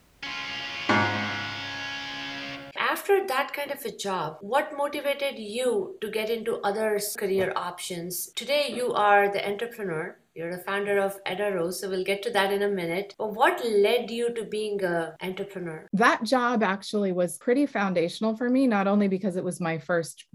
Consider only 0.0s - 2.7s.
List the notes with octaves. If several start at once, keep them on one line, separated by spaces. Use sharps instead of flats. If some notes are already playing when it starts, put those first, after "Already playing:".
C#4 F4
G#2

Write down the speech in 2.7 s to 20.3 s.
After that kind of a job, what motivated you to get into other career options? Today, you are the entrepreneur you're the founder of AdaRose, so we'll get to that in a minute. But what led you to being an entrepreneur? That job actually was pretty foundational for me, not only because it was my first